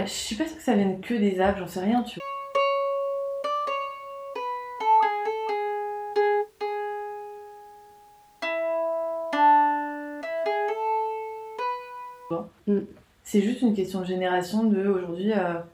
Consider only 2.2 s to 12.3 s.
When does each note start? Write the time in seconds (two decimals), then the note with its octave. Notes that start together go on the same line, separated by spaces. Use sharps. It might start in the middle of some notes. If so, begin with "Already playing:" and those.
Already playing: C#5
2.55 C#5
3.44 D5
3.67 C#5
4.36 B4
4.80 A4
5.02 G#4
5.25 A4
5.49 G#4
6.16 G#4
6.61 G#4
8.42 E4
9.33 D4
10.23 E4
10.46 G#4
10.68 A4
11.59 B4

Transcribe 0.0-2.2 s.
pas, je suis pas sûre que ça vienne que des apps, j'en sais rien, tu